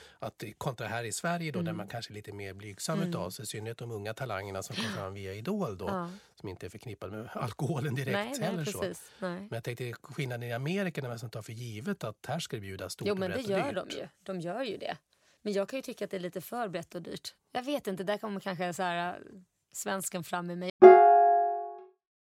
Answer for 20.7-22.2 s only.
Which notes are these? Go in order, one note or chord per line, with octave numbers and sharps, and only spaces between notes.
F#4 G#4 F5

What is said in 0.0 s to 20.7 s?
Att kontra här i Sverige då Mm. där man kanske är lite mer blygsam utav sig, i synnerhet de unga talangerna som kommer fram via Idol då, Ja. som inte är förknippade med alkoholen direkt Nej, nej, heller. så. Nej. Men jag tänkte skillnaden i Amerika när man tar för givet att här ska det bjudas stort Jo, och men det brett och gör dyrt. de ju. De gör ju det. Men jag kan ju tycka att det är lite för brett och dyrt. Jag vet inte, där kommer kanske så här, svensken fram i mig.